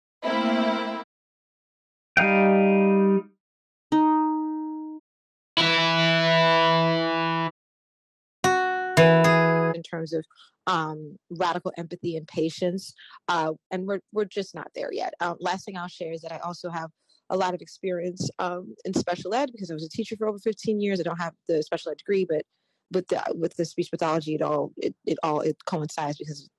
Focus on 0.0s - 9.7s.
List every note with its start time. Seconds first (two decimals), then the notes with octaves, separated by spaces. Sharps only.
0.24 A3 A#3 C4 E4
2.17 G3 D#4 F5 G5
3.92 D#4
5.58 E3 E4
8.44 F#4
8.97 E3
9.24 G#4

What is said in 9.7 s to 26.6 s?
in terms of um, radical empathy and patience uh, and we're we're just not there yet. Um, last thing i'll share is that i also have a lot of experience um, in special ed because i was a teacher for over 15 years. I don't have the special ed degree but with the with the speech pathology it all it, it all it coincides because of